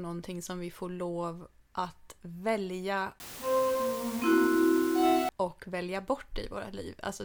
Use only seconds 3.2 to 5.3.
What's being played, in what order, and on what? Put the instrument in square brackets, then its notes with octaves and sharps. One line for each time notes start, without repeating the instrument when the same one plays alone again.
[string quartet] C4 C5
A#3
[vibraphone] C4 E4 F#4
[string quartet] E5 F#5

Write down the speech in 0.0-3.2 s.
någonting som vi får lov att välja